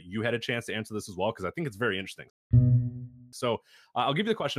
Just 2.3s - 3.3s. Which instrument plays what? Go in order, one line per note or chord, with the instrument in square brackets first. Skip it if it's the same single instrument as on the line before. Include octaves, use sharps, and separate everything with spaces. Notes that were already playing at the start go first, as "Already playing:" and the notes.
[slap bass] B2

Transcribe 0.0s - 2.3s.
you had a chance to answer this as well because i think it's very interesting.